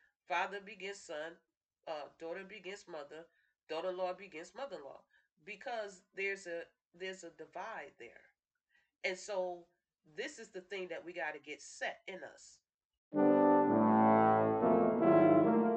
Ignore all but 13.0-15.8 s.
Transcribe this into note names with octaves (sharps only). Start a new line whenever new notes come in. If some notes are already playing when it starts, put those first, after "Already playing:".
D3 G3 B3 C4 D4
A1 A2
F2 B2 E3 A3 A#3
G#2 D#3 F#3 G3 E4 F4
A3 A#3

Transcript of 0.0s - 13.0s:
father will against son, uh, daughter will against mother, daughter-in-law will be against mother-in-law. Because there's a there's a divide there. And so this is the thing that we got to get set in us